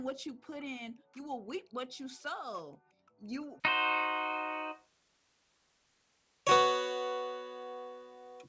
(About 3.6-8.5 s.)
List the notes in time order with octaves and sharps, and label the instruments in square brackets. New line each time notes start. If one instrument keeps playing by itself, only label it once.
[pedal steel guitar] D#4 F#4 C5
[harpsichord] B3 F#4 C#5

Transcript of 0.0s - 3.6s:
what you put in, you will reap what you sow. You